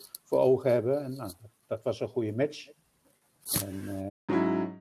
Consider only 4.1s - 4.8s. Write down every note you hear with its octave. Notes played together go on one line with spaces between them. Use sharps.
G#2 F#3 C#4 E4